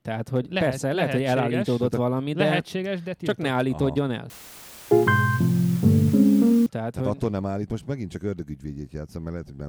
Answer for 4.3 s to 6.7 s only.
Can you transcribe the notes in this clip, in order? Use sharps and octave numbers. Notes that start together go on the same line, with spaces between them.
A#2 F4 G#4
G#2 B2 C6 G6
A2 C3 F3
G2 A#2 D3 A3
G#3 C4 C#4
A#3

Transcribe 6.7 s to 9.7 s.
Tehát, tehát hogy attól nem állít, most megint csak ördögügyvédjét játszom, mert lehet, hogy már